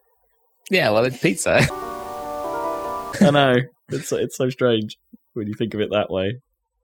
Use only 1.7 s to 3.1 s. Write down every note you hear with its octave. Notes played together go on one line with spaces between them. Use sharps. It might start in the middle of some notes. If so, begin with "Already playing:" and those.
Already playing: G3 D4 F#4
A#3
D4
D4
E4 G4
A#4
E4 B4
D5
A#3 D5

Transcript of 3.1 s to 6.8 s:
I know it's it's so strange when you think of it that way.